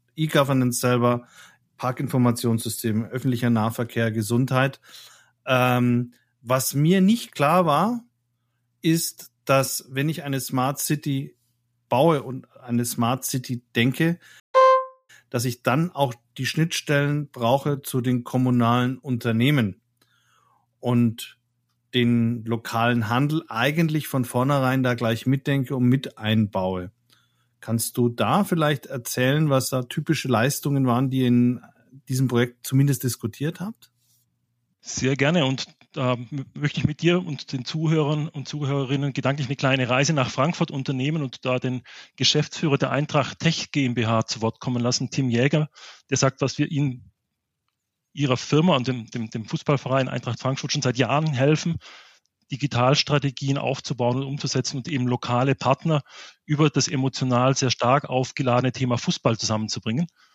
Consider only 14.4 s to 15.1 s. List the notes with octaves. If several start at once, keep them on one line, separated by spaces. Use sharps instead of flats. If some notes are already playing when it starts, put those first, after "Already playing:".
C5